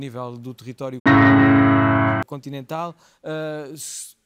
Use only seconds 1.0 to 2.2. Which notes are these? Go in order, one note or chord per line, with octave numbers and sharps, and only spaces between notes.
F#2 A2 C#3 A#6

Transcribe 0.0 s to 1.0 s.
nível do território